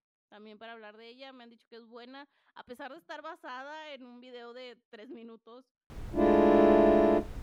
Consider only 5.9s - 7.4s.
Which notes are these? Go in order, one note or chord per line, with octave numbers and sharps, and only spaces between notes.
G#3 A3 D4 E4 F4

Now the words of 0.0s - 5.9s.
También para hablar de ella, me han dicho que es buena, a pesar de estar basada en un video de tres minutos.